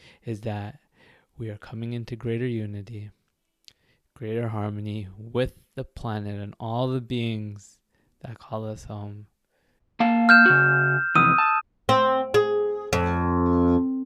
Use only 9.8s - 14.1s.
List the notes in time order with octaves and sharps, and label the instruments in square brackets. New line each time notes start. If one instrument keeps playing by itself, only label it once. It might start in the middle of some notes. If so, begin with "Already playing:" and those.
[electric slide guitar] A#3 F5 A5
[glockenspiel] F6 G6 E7
[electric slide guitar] C#3 F#4
[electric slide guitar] F2 C3 E3 [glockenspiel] D#6 E6 D#7
[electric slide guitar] A5
[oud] C4
G#4
F2